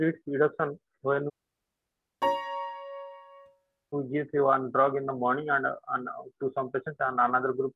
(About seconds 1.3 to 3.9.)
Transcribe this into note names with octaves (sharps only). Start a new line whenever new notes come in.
C#5 A#5